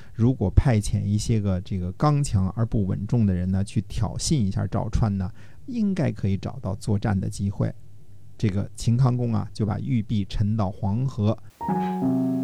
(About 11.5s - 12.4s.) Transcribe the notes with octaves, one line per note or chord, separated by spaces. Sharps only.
A#5
F#3 G#5
C3